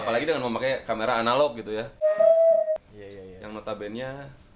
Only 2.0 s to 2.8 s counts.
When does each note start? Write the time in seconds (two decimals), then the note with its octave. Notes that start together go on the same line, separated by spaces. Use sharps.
2.02 D#5
2.20 E5
2.36 E5
2.52 D#5